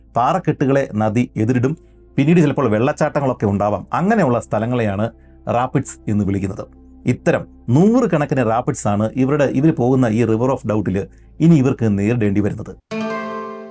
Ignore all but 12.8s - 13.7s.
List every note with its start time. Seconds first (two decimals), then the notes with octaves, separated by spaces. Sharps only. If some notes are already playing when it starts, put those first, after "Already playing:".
12.91 A3
13.00 G4
13.10 C5